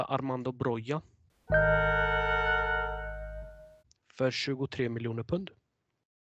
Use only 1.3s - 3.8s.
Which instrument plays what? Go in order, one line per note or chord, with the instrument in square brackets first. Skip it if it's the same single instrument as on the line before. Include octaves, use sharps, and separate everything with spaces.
[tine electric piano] G#1 D#5 G6 [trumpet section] A4 A#4 F#5